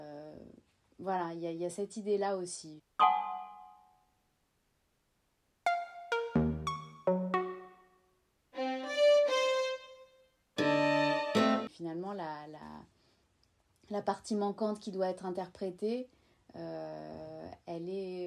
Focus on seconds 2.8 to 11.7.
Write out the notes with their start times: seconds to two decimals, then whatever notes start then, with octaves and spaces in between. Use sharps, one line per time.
2.99 F#5 G#5 A5 C6 D6 D#6
5.66 F5
6.12 A#4
6.35 D#2
6.67 C#6
7.07 F#3
7.34 F#4
8.55 C4
8.87 D5
9.28 C5
10.58 D3 D5 D#5 A5
11.35 A3 C4 F4